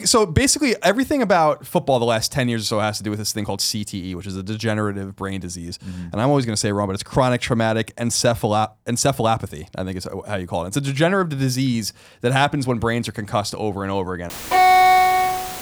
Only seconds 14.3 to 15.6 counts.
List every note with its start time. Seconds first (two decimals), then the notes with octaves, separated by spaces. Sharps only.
14.52 F#4